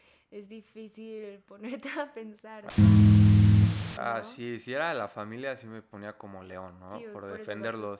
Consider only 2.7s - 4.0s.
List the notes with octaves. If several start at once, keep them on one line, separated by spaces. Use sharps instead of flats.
E1 G#2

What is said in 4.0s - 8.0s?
Ah, sí, si era la familia sí me ponía como león, ¿no? Sí, por por defenderlos.